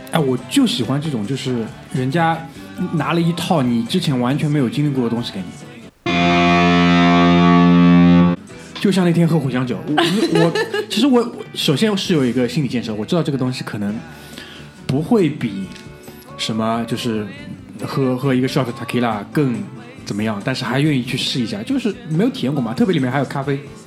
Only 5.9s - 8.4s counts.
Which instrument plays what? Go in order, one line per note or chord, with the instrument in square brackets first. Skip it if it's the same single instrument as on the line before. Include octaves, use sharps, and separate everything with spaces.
[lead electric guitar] F2 F4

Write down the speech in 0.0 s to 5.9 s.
哎，我就喜欢这种，就是人家拿了一套你之前完全没有经历过的东西给你。